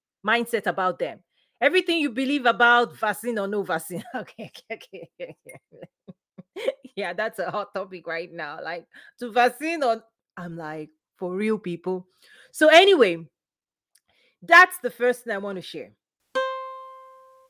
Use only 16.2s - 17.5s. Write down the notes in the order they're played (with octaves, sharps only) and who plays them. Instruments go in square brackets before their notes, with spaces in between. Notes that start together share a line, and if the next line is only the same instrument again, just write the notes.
[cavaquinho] C5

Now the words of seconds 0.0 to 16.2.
mindset about them. Everything you believe about vaccine or no vaccine. okay, okay, okay. yeah, that's a hot topic right now. Like to vaccine or I'm like, for real people. So, anyway, that's the first thing I want to share